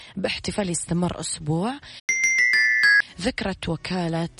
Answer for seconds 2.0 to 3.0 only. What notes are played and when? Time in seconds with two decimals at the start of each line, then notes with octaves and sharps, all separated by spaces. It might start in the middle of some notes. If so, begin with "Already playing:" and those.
2.09 C7
2.24 C7
2.38 B6
2.53 A6
2.83 G#6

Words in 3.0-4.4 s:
ذكرت وكالة